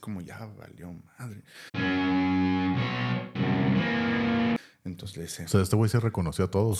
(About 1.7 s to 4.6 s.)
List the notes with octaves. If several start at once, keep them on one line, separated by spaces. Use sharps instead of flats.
F#2 C#4
B1 C#5
C2 F#2
E3 A#3